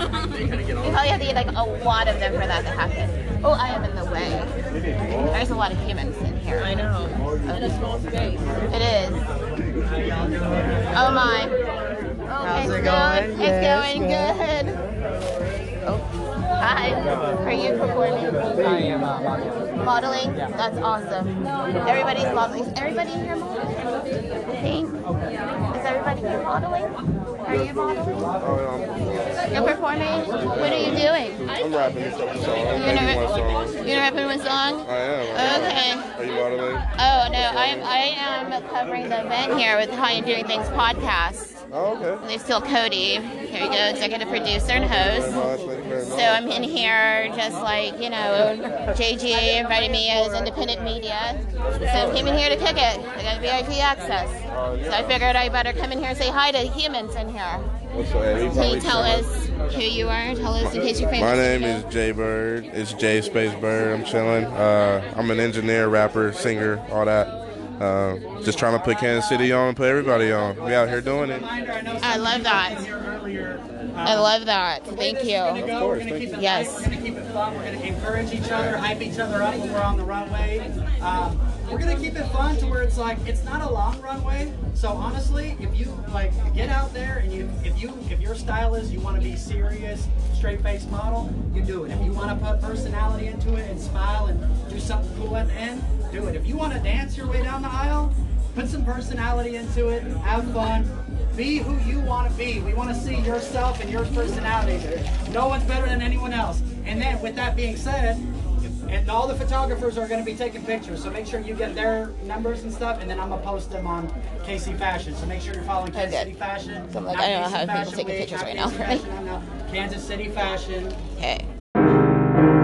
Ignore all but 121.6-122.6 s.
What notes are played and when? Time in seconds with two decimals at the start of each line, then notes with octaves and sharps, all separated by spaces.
121.75 C2 C3 D#3 G#3
122.35 C2 C3 D#3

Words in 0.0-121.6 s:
You probably have to eat like a lot of them for that to happen. Oh, I am in the way. There's a lot of humans in here. I know. And a small space. It is. Oh my. Oh, How's it's it going? It's Yes, going good. Oh, hi. Are you performing? I am uh, modeling. Modeling? That's awesome. Everybody's modeling. Is everybody here modeling? I. Is everybody here modeling? Are you modeling? You're performing? What are you doing? I'm rapping this song. I'm You're making one song. you're rapping one song? I am. I am. Okay. Are you modeling? Oh no, I am I am covering the event here with How You Doing Things podcast. Oh, okay. They still Cody. Here we go, executive producer and host. Much, thank you very much. So I'm in here just like, you know, JG invited me as independent media. So I came in here to kick it. I got VIP access. So I figured I better come in here and say hi to humans in here. Can you tell us who you are? Tell us in case you're famous. My name is Jay Bird. It's Jay Space Bird. I'm chilling. Uh, I'm an engineer, rapper, singer, all that. Uh, just trying to put Kansas City on and put everybody on. We out here doing it. I love that. I love that. Thank you. Of course, thank you. Yes. We're gonna keep it fun. We're gonna encourage each other, hype each other up when we're on the runway. Um, we're gonna keep it fun to where it's like it's not a long runway. So honestly, if you like get out there and you if you if your style is you want to be serious, straight face model, you do it. If you want to put personality into it and smile and do something cool at the end, do it. If you want to dance your way down the aisle, put some personality into it, have fun. Be who you want to be. We want to see yourself and your personality. No one's better than anyone else. And then, with that being said, and all the photographers are going to be taking pictures, so make sure you get their numbers and stuff, and then I'm gonna post them on KC Fashion. So make sure you're following Kansas Okay. City Fashion. So I'm like, I don't know KC how people Fashion taking pictures right now, Fashion, no, no. Kansas City Fashion. Okay.